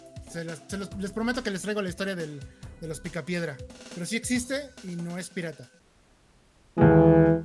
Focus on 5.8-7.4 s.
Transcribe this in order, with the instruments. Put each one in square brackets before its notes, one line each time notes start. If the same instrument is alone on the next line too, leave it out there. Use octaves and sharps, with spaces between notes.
[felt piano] D#2 G#3 [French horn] E3